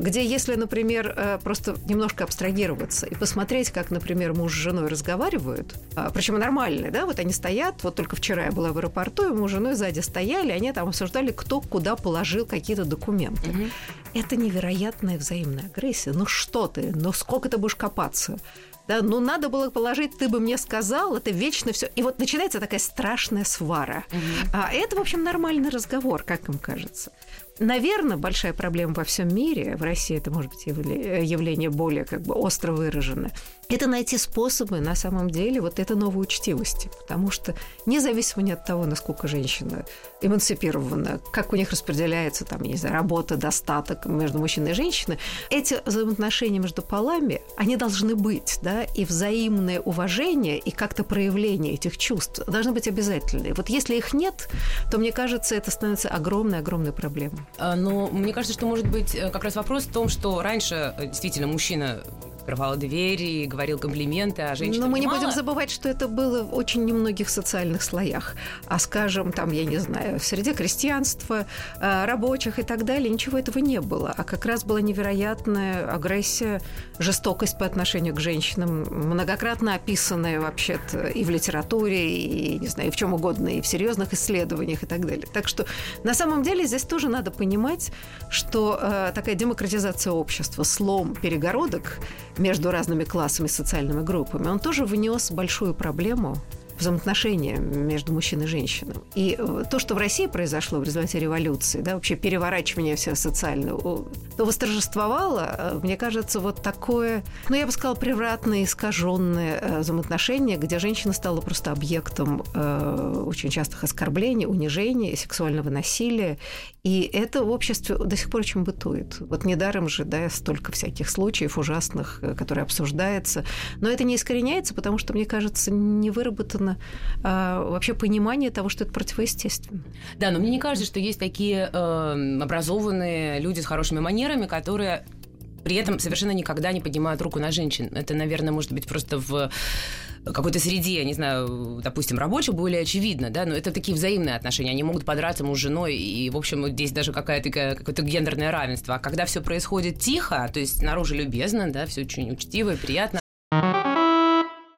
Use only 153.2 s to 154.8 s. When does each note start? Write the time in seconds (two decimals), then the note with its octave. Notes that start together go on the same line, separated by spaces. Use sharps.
153.52 D#3
153.63 F#3
153.74 G4
153.85 C#4
153.96 E4